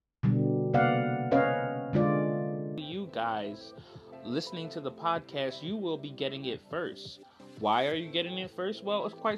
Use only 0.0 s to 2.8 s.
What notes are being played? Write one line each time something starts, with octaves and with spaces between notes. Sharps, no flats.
B2 D3 G3
C3 A#3 B3 D5 F5 F#5
C4 C#4 B4 C#5 D#5 F5
D3 G#3 F4 D5